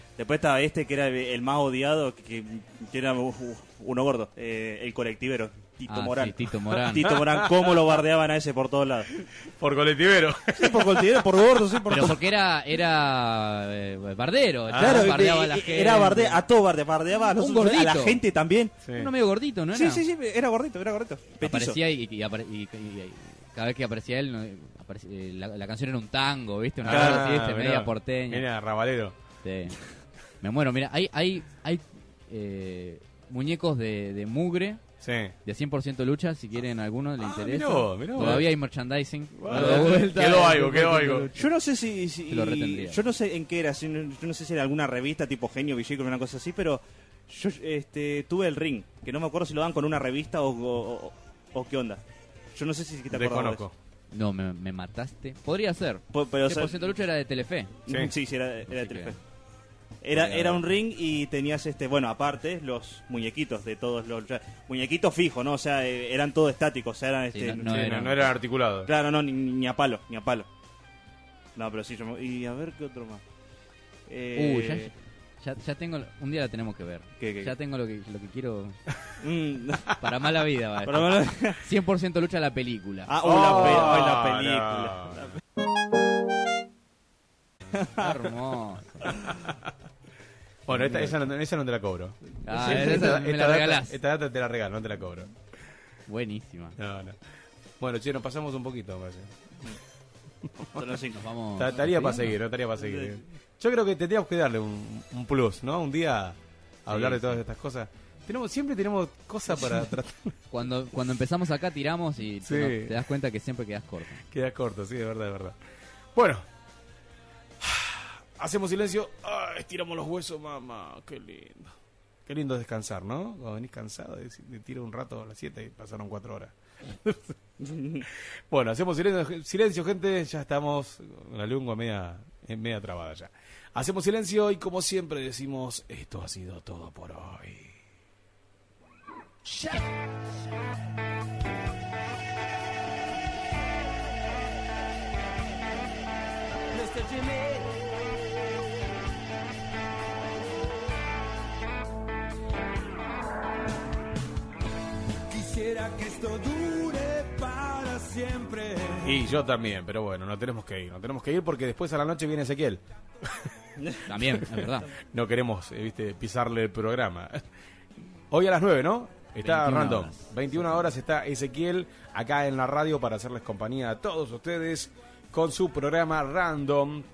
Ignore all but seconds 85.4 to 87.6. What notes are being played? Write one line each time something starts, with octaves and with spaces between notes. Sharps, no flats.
G#3 C#5
A#5
G#5
G3 A#3 G#5
G5
F5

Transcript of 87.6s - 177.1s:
película. Hermoso. Bueno, esta, esa, no, esa no te la cobro. Ah, Esta- esa me la data- regalás. esta data te la regalo, no te la cobro. Buenísima. No, no. Bueno, che, nos pasamos un poquito, me las cinco. Vamos. Ta- para seguir, no estaría para seguir. Yo creo que tendríamos que darle un, un plus, ¿no? Un día a hablar de todas estas cosas. Tenemos, siempre tenemos cosas para tratar. Cuando, cuando empezamos acá tiramos y Sí. no, te das cuenta que siempre quedas corto. Queda corto, sí, de verdad, de verdad. Bueno. Hacemos silencio. Ah, estiramos los huesos, mamá. Qué lindo. Qué lindo descansar, ¿no? Cuando venís cansado, de, de tiro un rato a las 7 y pasaron 4 horas. bueno, hacemos silencio, silencio, gente. Ya estamos con la lengua media, eh, media trabada ya. Hacemos silencio y como siempre decimos, esto ha sido todo por hoy. Mr. Jimmy. Quisiera que esto dure para siempre. Y yo también, pero bueno, no tenemos que ir. No tenemos que ir porque después a la noche viene Ezequiel. También, es verdad. No queremos, eh, viste, pisarle el programa. Hoy a las 9, ¿no? Está 21 random. horas. 21 horas está Ezequiel acá en la radio para hacerles compañía a todos ustedes con su programa random.